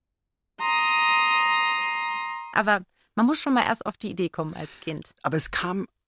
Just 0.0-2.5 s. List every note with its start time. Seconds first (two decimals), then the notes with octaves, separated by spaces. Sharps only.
0.60 A#5 C6 D#6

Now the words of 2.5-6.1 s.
aber man muss schon mal erst auf die Idee kommen als Kind. Aber es kam